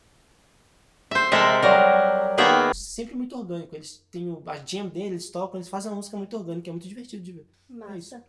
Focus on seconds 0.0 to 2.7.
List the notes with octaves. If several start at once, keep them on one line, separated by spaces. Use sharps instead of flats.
C5 E5
C3 G#3 A4 A#4 E5
F#3 G3 A#4
D#3 A#3 B3 G#4 E5 G5